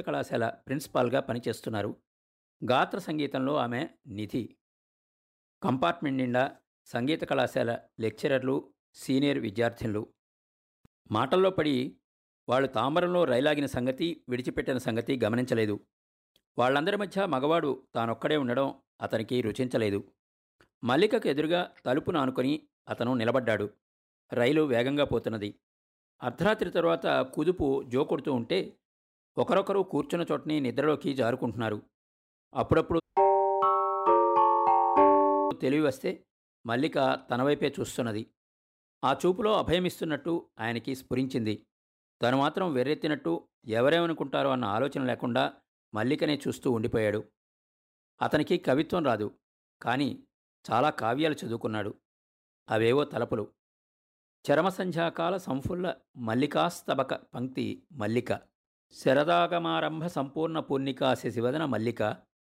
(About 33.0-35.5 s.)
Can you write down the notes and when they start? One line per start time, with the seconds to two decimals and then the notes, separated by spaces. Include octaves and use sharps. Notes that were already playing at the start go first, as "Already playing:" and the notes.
33.17 G4 D5 G5 A#5
33.62 C#6 E6
34.06 F4 A4 C#5 A#5 D6
34.36 A5 C#6
34.67 G5 A#5
34.96 D4 G4 D5 A5 C#6